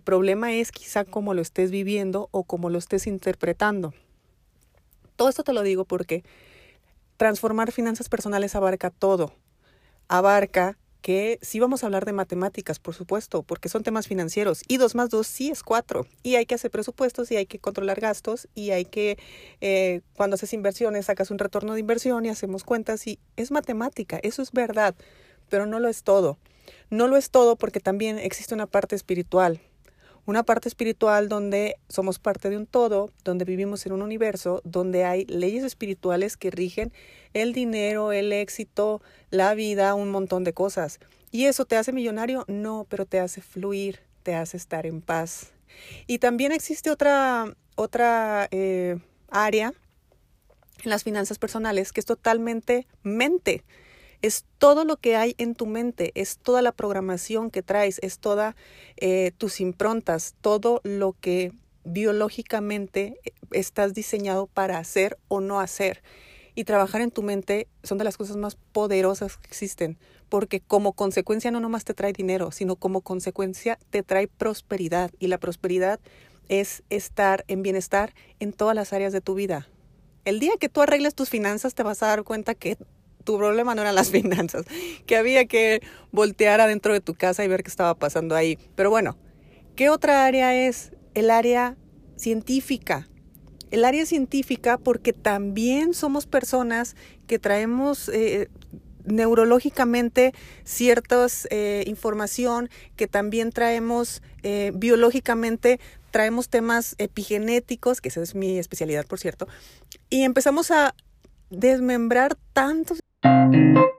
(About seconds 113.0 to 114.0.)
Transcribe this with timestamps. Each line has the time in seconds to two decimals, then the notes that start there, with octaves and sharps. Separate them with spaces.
113.25 C3 F5
113.54 D#3
113.76 C5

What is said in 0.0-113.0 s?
problema es quizá cómo lo estés viviendo o cómo lo estés interpretando. Todo esto te lo digo porque transformar finanzas personales abarca todo. Abarca que sí vamos a hablar de matemáticas, por supuesto, porque son temas financieros. Y dos más dos sí es cuatro. Y hay que hacer presupuestos y hay que controlar gastos y hay que, eh, cuando haces inversiones, sacas un retorno de inversión y hacemos cuentas y es matemática, eso es verdad, pero no lo es todo. No lo es todo porque también existe una parte espiritual una parte espiritual donde somos parte de un todo, donde vivimos en un universo, donde hay leyes espirituales que rigen el dinero, el éxito, la vida, un montón de cosas. ¿Y eso te hace millonario? No, pero te hace fluir, te hace estar en paz. Y también existe otra, otra eh, área en las finanzas personales que es totalmente mente es todo lo que hay en tu mente, es toda la programación que traes, es toda eh, tus improntas, todo lo que biológicamente eh, estás diseñado para hacer o no hacer. Y trabajar en tu mente son de las cosas más poderosas que existen, porque como consecuencia no nomás te trae dinero, sino como consecuencia te trae prosperidad. Y la prosperidad es estar en bienestar en todas las áreas de tu vida. El día que tú arregles tus finanzas te vas a dar cuenta que tu problema no eran las finanzas, que había que voltear adentro de tu casa y ver qué estaba pasando ahí. Pero bueno, ¿qué otra área es? El área científica. El área científica porque también somos personas que traemos eh, neurológicamente cierta eh, información, que también traemos eh, biológicamente, traemos temas epigenéticos, que esa es mi especialidad, por cierto, y empezamos a desmembrar tantos